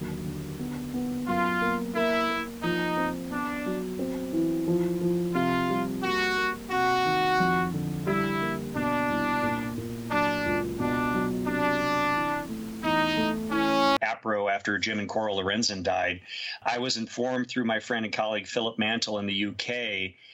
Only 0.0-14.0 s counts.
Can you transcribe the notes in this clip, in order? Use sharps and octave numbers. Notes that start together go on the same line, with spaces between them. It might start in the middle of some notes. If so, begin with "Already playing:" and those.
Already playing: D#2 D3 F#3
D3
B3
B3
F#2 F4
A#3
A#3 E4
A#3
F3 D#4
C4
B3 D4
F#3
C4
E3
F3
F3
C3 F4
G3
A#3 F#4
A#3
C3 F#4
D#3
F2
D3
G3 E4
A#3
B2 D4
C2
A#2
A#2
F#3 D4
C#2
B2 D4
F#3
C3 D4
C3
E3
A3
E2 D#4
A3
E3 C#4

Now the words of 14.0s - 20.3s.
APRO after Jim and Coral Lorenzen died. I was informed through my friend and colleague Philip Mantle in the UK